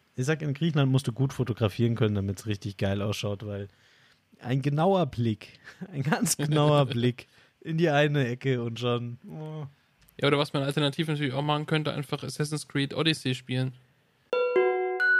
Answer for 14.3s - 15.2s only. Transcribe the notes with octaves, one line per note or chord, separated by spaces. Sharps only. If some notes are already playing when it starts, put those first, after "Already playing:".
B4
F#4
F#6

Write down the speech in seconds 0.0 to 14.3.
Ich sag, in Griechenland musst du gut fotografieren können, damit es richtig geil ausschaut, weil ein genauer Blick, ein ganz genauer Blick in die eine Ecke und schon. Oh. Ja, oder was man alternativ natürlich auch machen könnte, einfach Assassin's Creed Odyssey spielen.